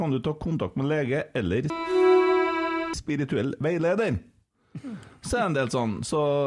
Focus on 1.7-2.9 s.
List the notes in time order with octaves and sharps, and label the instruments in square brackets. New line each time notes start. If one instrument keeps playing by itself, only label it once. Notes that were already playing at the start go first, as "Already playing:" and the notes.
Already playing: [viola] E4
[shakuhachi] F#4